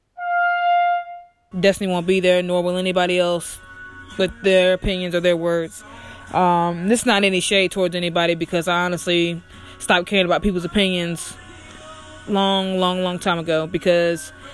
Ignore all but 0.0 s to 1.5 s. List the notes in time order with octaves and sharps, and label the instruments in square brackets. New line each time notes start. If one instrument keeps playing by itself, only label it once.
[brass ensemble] F5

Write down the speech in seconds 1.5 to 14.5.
Destiny won't be there, nor will anybody else with their opinions or their words. Um, this is not any shade towards anybody because I honestly stopped caring about people's opinions long, long, long time ago because